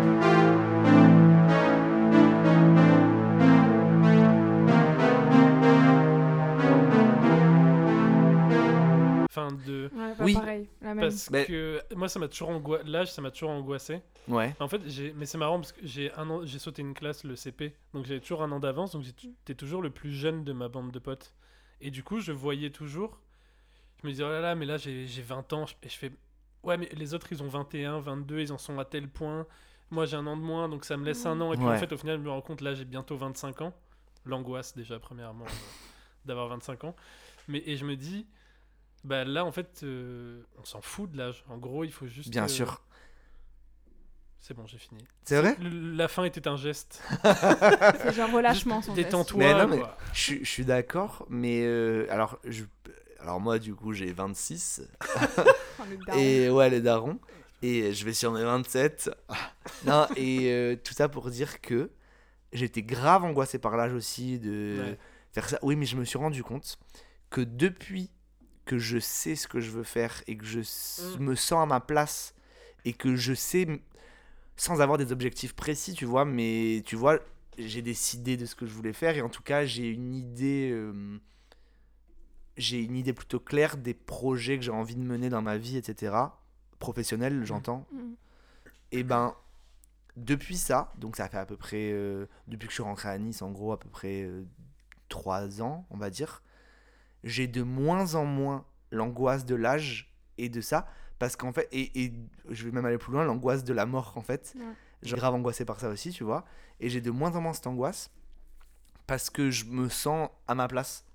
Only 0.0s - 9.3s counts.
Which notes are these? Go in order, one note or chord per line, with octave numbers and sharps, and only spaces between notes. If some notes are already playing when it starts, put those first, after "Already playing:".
Already playing: A2 E3
F4 G4
C4 D4
C#4 D#4
A2 E3 D4 E4
C#4 D#4
C4 D4
A#3 C4
A3
C3 D#3 A#3
A3 B3
A#3 C4
A#3 C4
B3 C#4
A3 B3
C3 E3 A#3
A3
A#3